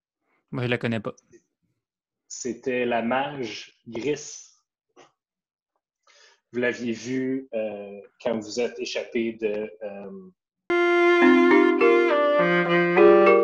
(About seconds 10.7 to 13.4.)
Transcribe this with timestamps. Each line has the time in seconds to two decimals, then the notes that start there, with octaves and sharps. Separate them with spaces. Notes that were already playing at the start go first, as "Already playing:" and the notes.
Already playing: F4
11.22 C4 D#4
11.51 D#4 G4
11.80 F4 G4 A#4
12.09 D4
12.39 F3
12.68 F3
12.97 G3 F4 G#4
13.26 G4 A#4